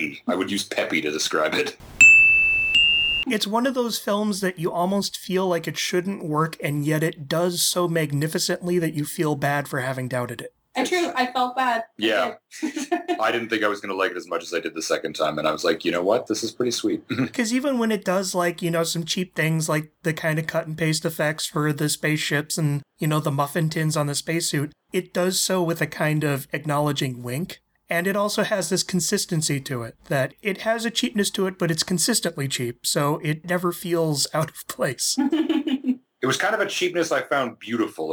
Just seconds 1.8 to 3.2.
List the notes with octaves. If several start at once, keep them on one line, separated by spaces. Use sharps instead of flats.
E7
F7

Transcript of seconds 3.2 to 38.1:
It's one of those films that you almost feel like it shouldn't work, and yet it does so magnificently that you feel bad for having doubted it. And true, I felt bad. Yeah. I I didn't think I was going to like it as much as I did the second time, and I was like, you know what? This is pretty sweet. Because even when it does, like, you know, some cheap things like the kind of cut and paste effects for the spaceships and, you know, the muffin tins on the spacesuit, it does so with a kind of acknowledging wink. And it also has this consistency to it that it has a cheapness to it, but it's consistently cheap. So it never feels out of place. it was kind of a cheapness I found beautiful.